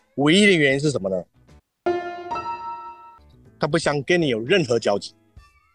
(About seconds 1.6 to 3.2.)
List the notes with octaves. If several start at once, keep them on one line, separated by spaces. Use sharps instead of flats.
F4
A#5 E6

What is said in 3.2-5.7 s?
他不想跟你有任何交集。